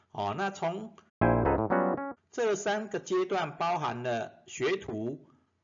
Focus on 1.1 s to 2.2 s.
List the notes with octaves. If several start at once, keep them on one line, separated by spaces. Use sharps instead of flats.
A#1 A#2 E4 C5 G5 G#5
C#2 G#2 D#4 G#4 A4 B4
A2
F#3 G3 B3 C#4 F4 F#4
C#4